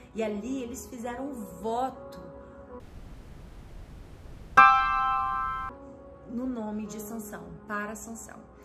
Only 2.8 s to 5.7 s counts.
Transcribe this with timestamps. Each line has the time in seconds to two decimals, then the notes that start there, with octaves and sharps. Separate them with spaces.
4.57 G5 C6 D6 E6